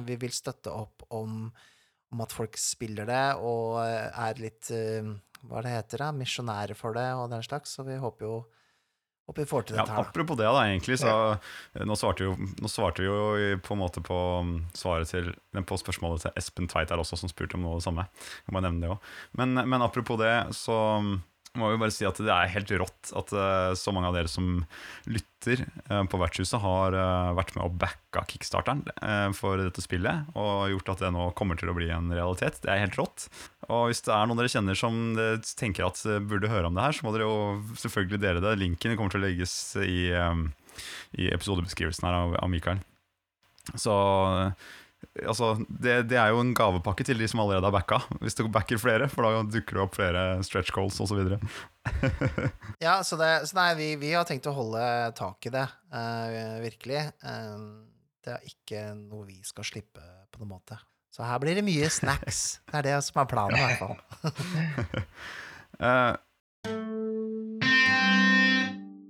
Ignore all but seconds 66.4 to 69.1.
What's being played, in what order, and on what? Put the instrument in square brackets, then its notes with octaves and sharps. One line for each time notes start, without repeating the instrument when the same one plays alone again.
[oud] A3
[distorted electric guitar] C4
[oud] G2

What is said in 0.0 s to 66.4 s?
Vi vil støtte opp om, om at folk spiller det og eh, er litt eh, Hva det heter det? Misjonærer for det og den slags. Så vi håper jo håper vi får til dette her. Ja, apropos det, da, egentlig, så eh, nå svarte, jo, nå svarte vi jo på en måte på mm, svaret til på spørsmålet til Espen Tveit her også, som spurte om noe av det samme. Jeg må nevne det òg. Men, men apropos det, så mm, må vi bare si at det er helt rått at eh, så mange av dere som lytter eh, på Vertshuset, har eh, vært med og backa kickstarteren for dette spillet, og gjort at det nå kommer til å bli en realitet. Det er helt rått. Og hvis det er noen dere kjenner som tenker at burde høre om det her, så må dere jo selvfølgelig dele det. Linken kommer til å legges i, i episodebeskrivelsen her av, av Mikael. Så altså, det, det er jo en gavepakke til de som allerede har backa, hvis du backer flere, for da dukker det opp flere stretch goals osv. Ja, så, det, så nei, vi, vi har tenkt å holde tak i det, uh, virkelig. Uh, det er ikke noe vi skal slippe på noen måte. Så her blir det mye snacks. Det er det som er planen, i hvert fall. Eh,